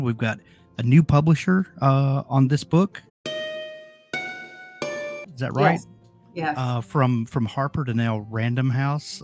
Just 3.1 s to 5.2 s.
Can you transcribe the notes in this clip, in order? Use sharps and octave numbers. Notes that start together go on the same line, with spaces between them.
D#5
F#5
D5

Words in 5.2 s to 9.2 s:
Is that right? Yes. Yes. uh, from from Harper to now Random House.